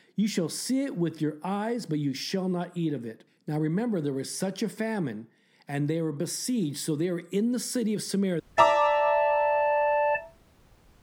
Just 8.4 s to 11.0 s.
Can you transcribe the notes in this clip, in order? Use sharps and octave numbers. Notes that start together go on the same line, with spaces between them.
D5 E5 A5 A#5 D6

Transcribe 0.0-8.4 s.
you shall see it with your eyes, but you shall not eat of it. Now remember, there was such a famine, and they were besieged, so they were in the city of Samaria.